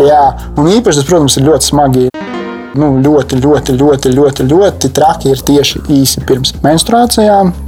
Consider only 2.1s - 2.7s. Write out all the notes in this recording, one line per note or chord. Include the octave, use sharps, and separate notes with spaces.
D#4
G3
B3
F4
A#4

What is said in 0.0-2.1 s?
jā, un īpaši tas, protams, ir ļoti smagi.